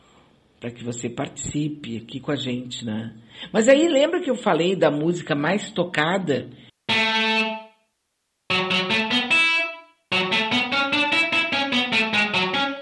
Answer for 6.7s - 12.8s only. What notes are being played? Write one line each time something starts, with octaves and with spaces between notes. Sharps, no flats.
A3
F#3
F#3
A3
B3
E4
F#3
A3
B3
C#4
D4
E4
E4
C#4
B3
A3
G#3
F#3
C#4